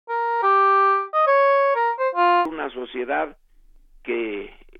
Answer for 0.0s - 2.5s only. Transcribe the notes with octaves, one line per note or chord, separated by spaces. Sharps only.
A#4
G4
D#5
C#5
A#4
C5
F4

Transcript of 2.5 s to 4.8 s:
una sociedad que